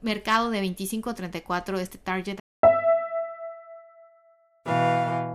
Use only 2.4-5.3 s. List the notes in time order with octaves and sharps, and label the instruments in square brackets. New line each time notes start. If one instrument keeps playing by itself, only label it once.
[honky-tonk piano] E5
[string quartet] B2 E3 F5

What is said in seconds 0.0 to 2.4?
mercado de 25 a 34, este target